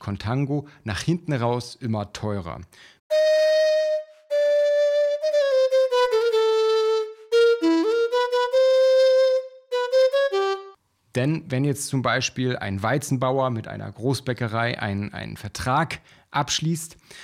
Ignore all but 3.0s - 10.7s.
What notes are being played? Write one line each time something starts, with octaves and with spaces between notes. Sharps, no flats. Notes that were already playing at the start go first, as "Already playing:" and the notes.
D#5
D5
D#5
D5
C#5
C5
C5
B4
A4
A#4
A4
A#4
E4
A4
A#4
B4
B4
C5
B4
C5
C#5
G4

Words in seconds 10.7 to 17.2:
Denn wenn jetzt zum Beispiel ein Weizenbauer mit einer Großbäckerei einen, einen Vertrag abschließt.